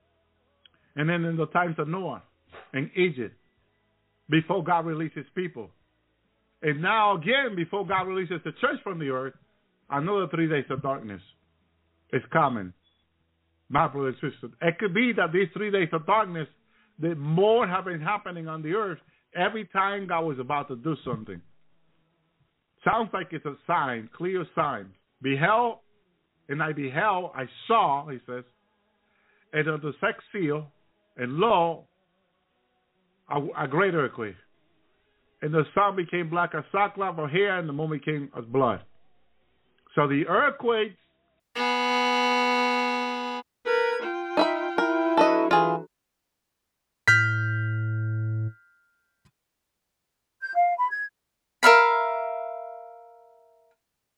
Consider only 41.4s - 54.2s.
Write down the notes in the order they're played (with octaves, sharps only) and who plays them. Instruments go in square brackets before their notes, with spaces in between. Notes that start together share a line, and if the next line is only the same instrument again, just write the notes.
[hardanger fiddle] B3 G#4
[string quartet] A#4 B4 G#6
F4 G5
[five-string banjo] D#4 E5 B5
[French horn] E4 [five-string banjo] A#4
[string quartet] D3 F#3 [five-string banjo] A4 B4 D#5
[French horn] E3 [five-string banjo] F4 G#4
[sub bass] A2 [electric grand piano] F6 G6 B6
[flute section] G6
F5
B5
G#6
[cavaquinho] A#4 E5 F5 B5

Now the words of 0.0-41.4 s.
and then in the times of Noah in Egypt, before God released his people. And now again, before God releases the church from the earth, another three days of darkness is coming. My brothers and. It could be that these three days of darkness, that more have been happening on the earth every time God was about to do something. Sounds like it's a sign, clear sign. Beheld, and I beheld, I saw, he says, and of the sixth seal, and lo, a, a great earthquake. And the sun became black as sackcloth of hair, and the moon became as blood. So the earthquake